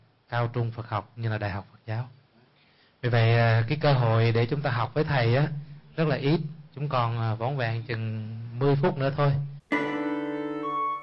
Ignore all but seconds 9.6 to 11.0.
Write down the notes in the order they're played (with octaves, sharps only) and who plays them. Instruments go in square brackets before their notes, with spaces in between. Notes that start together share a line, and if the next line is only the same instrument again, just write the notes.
[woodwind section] D3 D#4 A4 [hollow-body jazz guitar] D4 B4
[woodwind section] C#6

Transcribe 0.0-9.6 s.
cao trung Phật học như là Đại học Phật giáo vì vậy à, cái cơ hội để chúng ta học với thầy á, rất là ít. Chúng còn à, vỏn vẹn chừng 10 phút nữa thôi.